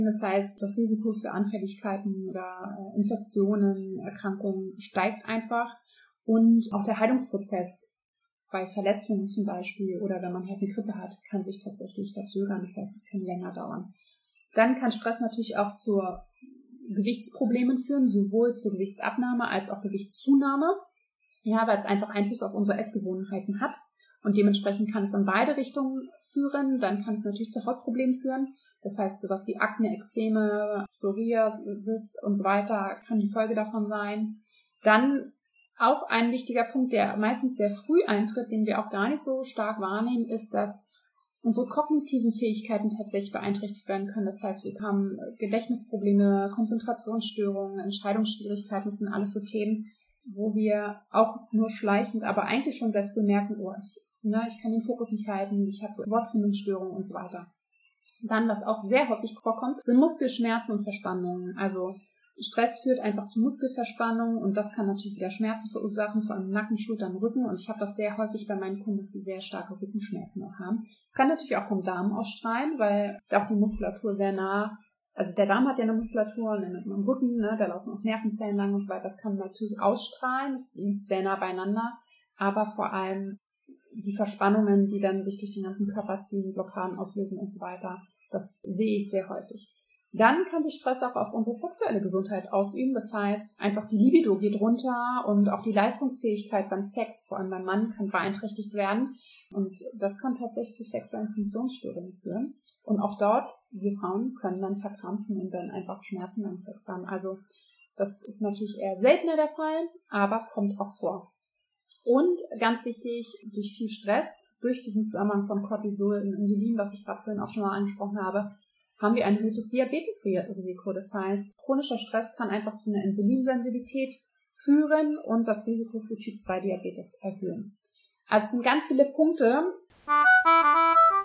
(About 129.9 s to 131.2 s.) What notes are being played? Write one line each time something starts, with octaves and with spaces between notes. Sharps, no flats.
D4
F#5
E4
D4
E4
E5
G4